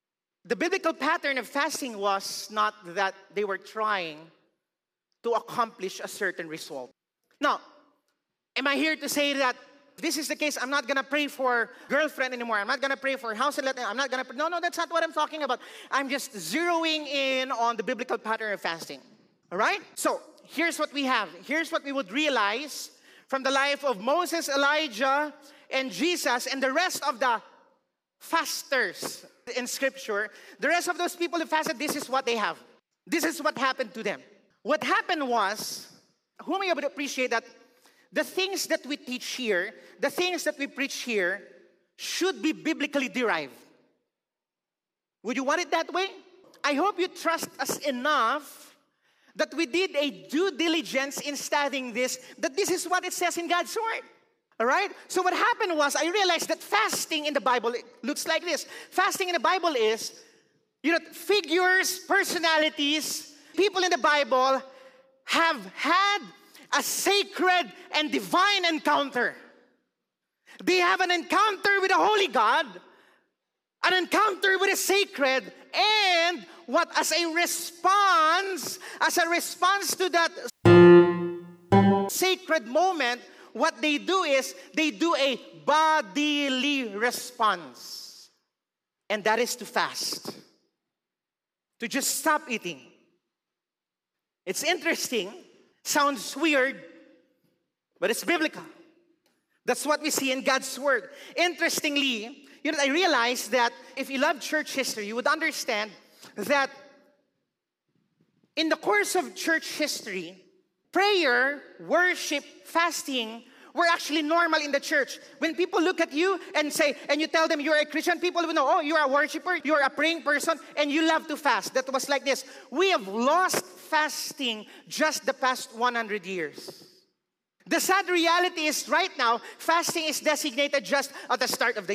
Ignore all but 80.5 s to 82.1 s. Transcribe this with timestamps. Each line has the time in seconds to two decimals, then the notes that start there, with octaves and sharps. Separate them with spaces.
80.65 F3
81.72 G3